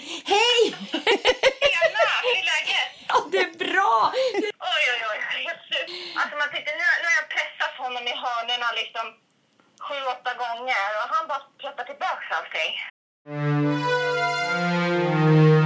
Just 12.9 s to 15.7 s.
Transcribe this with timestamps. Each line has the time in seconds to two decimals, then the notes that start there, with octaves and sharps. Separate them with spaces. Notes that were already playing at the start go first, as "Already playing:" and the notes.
13.25 D3
13.61 B4
13.95 F5
14.39 F3
14.91 D#3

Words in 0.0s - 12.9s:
Hej! Tjena, hur är läget? Ja, det är bra! Oj, oj, oj. Alltså man tänkte, nu, nu har jag pressat honom i hörnorna liksom. sju, åtta gånger och han bara petar tillbaka allting.